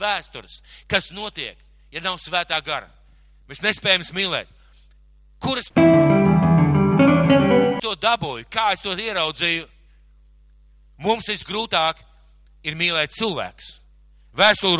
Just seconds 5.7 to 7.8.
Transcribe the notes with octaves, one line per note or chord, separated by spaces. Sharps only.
E2 E4
D3
G3
E2
E2
D3
G3
E2
C#4
E2 D4
D3
C#4
G3
B3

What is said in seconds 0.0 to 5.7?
vēstures, kas notiek, ja nav svētā gara. Mēs nespējam mīlēt. Kur es